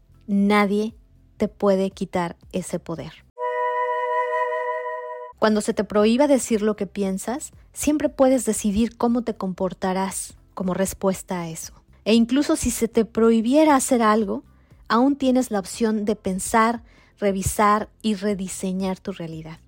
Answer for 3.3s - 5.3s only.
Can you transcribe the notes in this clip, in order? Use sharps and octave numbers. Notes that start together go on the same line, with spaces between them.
B4 D#5 B5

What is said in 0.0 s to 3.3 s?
nadie te puede quitar ese poder.